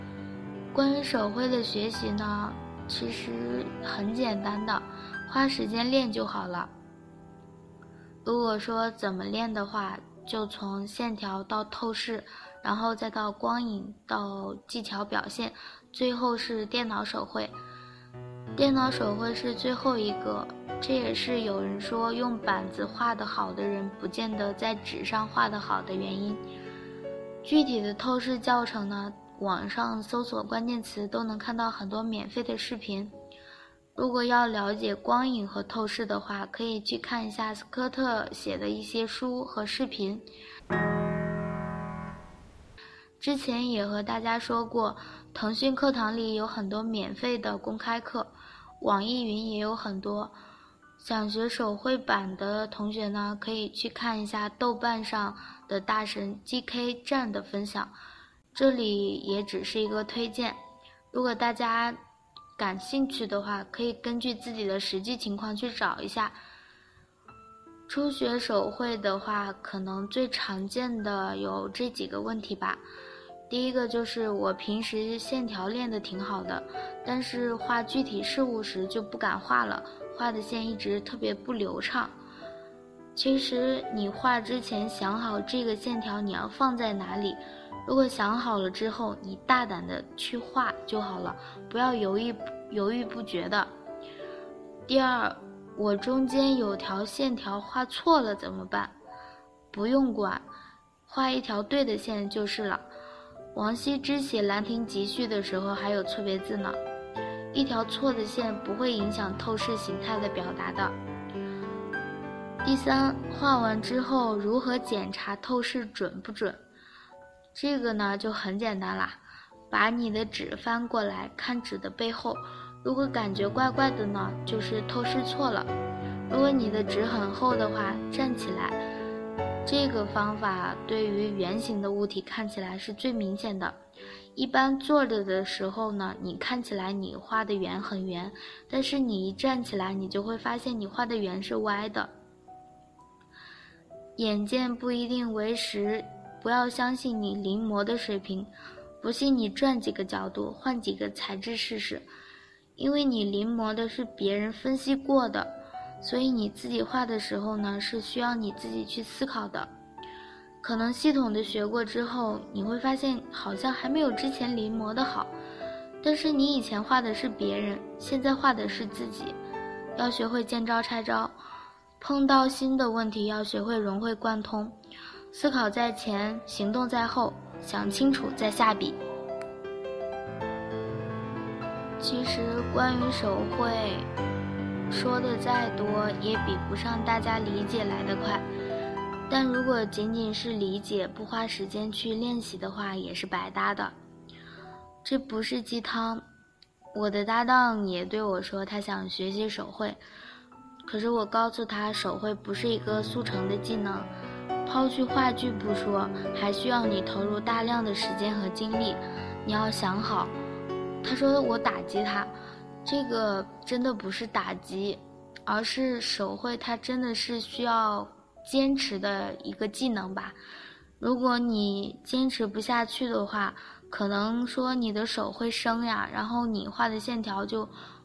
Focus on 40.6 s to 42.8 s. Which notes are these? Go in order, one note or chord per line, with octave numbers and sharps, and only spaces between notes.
E2 B2 F#3 G#3 G#6 A#6